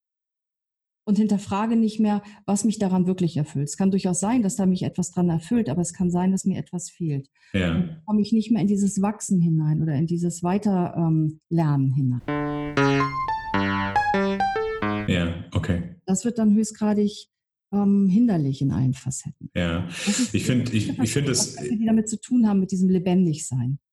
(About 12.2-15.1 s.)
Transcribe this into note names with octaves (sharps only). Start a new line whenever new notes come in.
D3
C#3
C6
A5
G2
G#5
G3
G5
A4
G#2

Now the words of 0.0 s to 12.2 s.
und hinterfrage nicht mehr, was mich daran wirklich erfüllt. Es kann durchaus sein, dass da mich etwas dran erfüllt, aber es kann sein, dass mir etwas fehlt. Ja. Dann komme ich nicht mehr in dieses Wachsen hinein oder in dieses Weiterlernen ähm, hinein.